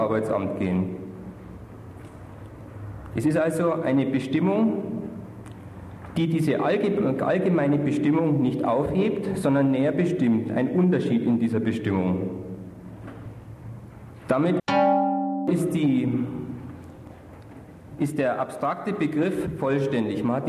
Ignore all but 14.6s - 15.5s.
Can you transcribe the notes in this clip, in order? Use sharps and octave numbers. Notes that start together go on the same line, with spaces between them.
G3 C#4